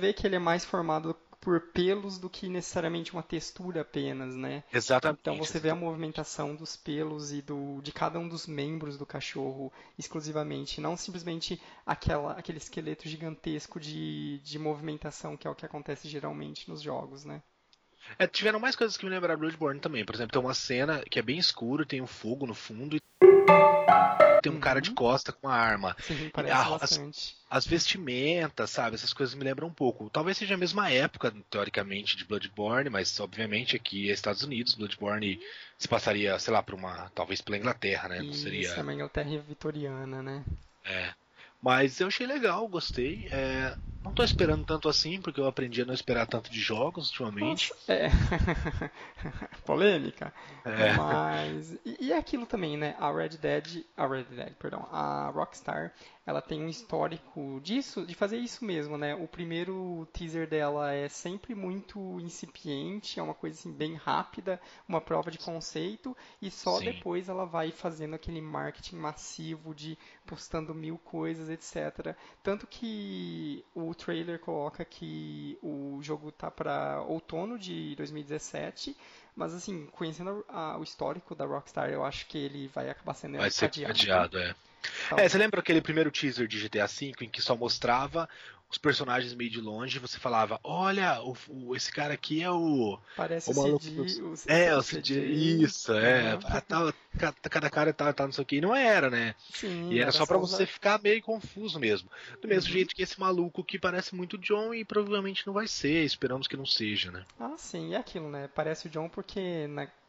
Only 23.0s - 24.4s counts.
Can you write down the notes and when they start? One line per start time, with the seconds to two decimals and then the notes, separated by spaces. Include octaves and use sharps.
23.22 F#4 G4
23.48 D5 A5 D6 C7
23.88 F5 F#5 G#5 C#6 E6
24.20 D5 D#5 E6 C7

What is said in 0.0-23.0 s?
vê que ele é mais formado por pelos do que necessariamente uma textura apenas, né? Exatamente. Então você vê a movimentação dos pelos e do de cada um dos membros do cachorro exclusivamente, não simplesmente aquela, aquele esqueleto gigantesco de, de movimentação que é o que acontece geralmente nos jogos, né? É, tiveram mais coisas que me lembraram Bloodborne também. Por exemplo, tem uma cena que é bem escuro, tem um fogo no fundo e